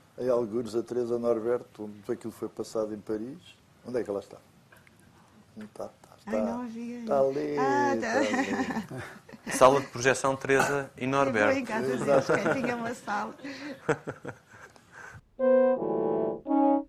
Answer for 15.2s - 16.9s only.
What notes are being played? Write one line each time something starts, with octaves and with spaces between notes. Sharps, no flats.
B3 C5
D2 A#2 E3 F#3 G3 A3
C#4 D#4